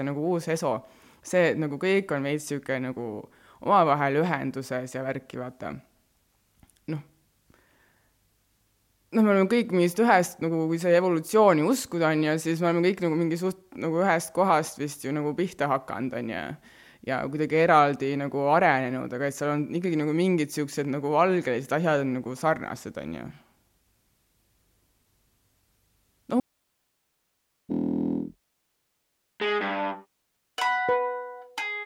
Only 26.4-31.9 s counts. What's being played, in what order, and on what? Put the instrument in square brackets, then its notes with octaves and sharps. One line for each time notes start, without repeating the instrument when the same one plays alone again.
[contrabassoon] E1
[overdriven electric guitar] G#3
G2
[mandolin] F#5 B5
[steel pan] B4
[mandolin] G#4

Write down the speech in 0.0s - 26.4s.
nagu uus ESO. see, et nagu kõik on veits niisugune nagu omavahel ühenduses ja värki, vaata. noh, noh, me oleme kõik mingist ühest nagu, kui see evolutsiooni uskuda, on ju, siis me oleme kõik nagu mingi suht nagu ühest kohast vist ju nagu pihta hakanud, on ju ja kuidagi eraldi nagu arenenud, aga et seal on ikkagi nagu mingid niisugused nagu algelised asjad on nagu sarnased, on ju. Noh,